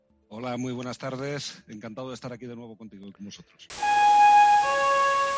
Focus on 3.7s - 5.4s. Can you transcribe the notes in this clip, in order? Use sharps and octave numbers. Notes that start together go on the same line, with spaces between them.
G#5
C#5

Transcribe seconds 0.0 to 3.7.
Hola, muy buenas tardes. Encantado de estar aquí de nuevo contigo y con vosotros.